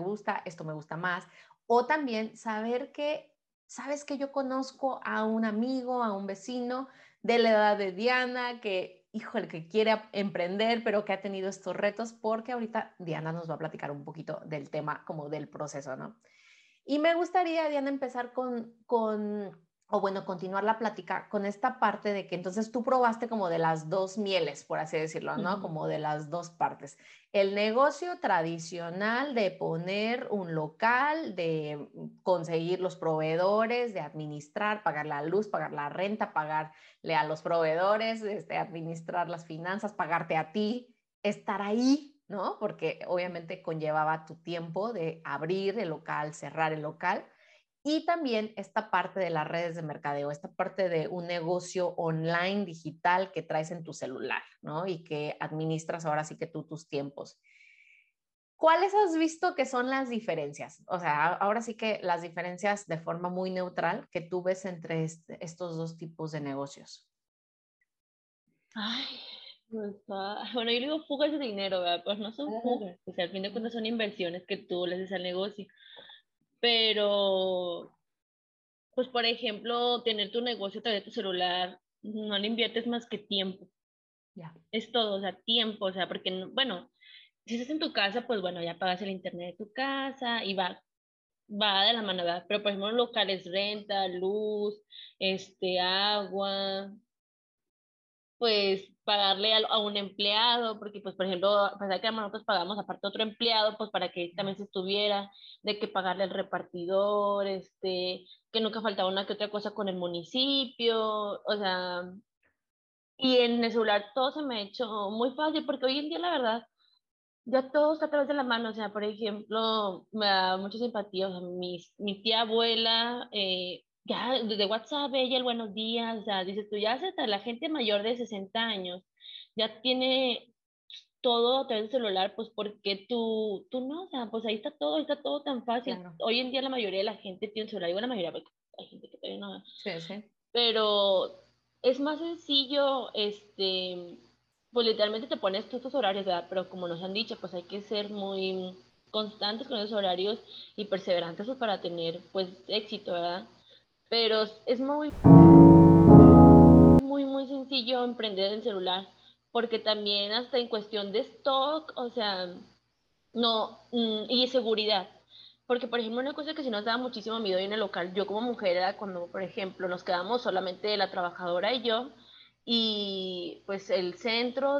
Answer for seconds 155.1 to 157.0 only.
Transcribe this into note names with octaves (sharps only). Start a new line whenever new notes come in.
F#2 C#3 E3 A3
E2 C#3 G#3 C#4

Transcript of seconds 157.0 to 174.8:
muy, muy sencillo emprender en celular, porque también hasta en cuestión de stock, o sea, no, mm, y seguridad. Porque, por ejemplo, una cosa que si nos daba muchísimo miedo en el local, yo como mujer era cuando, por ejemplo, nos quedamos solamente la trabajadora y yo, y pues el centro